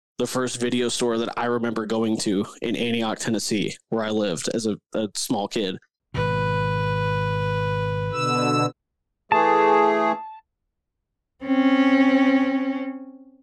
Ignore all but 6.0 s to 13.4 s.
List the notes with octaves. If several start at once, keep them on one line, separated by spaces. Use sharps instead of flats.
G#1 B2 B4
B2 D3 E6
E3 A3 G#4 A5
C4 C#4